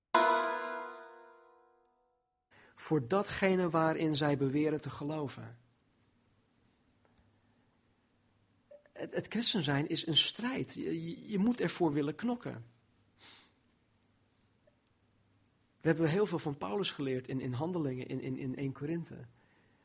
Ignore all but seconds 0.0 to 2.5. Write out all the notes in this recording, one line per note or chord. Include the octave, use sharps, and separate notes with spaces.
B3 E4 F4 A#4 B4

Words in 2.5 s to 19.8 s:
voor datgene waarin zij beweren te geloven. Het, christen zijn is een strijd. Je, je moet ervoor willen knokken. We hebben heel veel van Paulus geleerd in, in handelingen in, in, in 1 Korinthe.